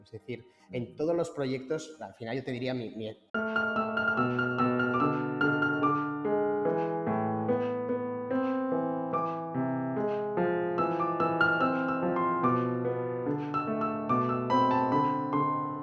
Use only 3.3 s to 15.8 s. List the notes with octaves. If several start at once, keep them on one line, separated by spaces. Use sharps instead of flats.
A3 F6
F6
A3 E6
F6
F6
B2 E6
F6
B2 E6
F6
D6
D3 E6
D3 F6
F6
D3 D6
G#3
E3
A2
B3
B3
C4
E3
E3 D6
C3
G#3
F3
E3 E6
D6
E3 E6
F6
C4 E6
E6
F3
C6
B2 D6
B3
D3
E6
A3
E6
B2 D6
E6
C4 B5
A5
D3 B5
D3 C6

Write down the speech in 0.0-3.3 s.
Es decir, en mm. todos los proyectos, al final yo te diría, mi,